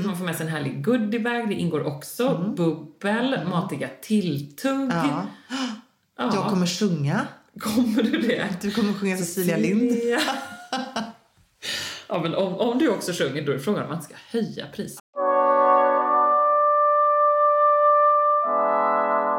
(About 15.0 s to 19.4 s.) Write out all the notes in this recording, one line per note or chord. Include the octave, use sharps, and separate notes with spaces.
B3 D4 F#4 C#5
D5
G#3 B3 D4 E5